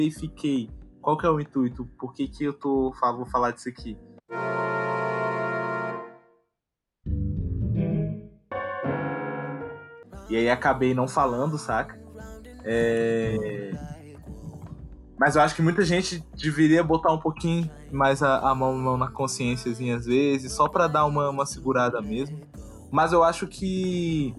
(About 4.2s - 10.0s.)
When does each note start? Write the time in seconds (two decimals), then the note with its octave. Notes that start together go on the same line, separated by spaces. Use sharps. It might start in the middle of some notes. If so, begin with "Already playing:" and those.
4.31 C3 F#3 A3 F4 A#4
7.06 D2 G2
7.36 A1 F2
7.60 D2 A#2 G3
7.74 D3 E3 F3 G3
7.91 A1 D#3 G#3
8.52 C5 C#5 F#5 A6
8.83 D2 C#3 E3
9.60 A#4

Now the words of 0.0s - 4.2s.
e fiquei. Qual que é o intuito? Por que, que eu tô, vou falar disso aqui?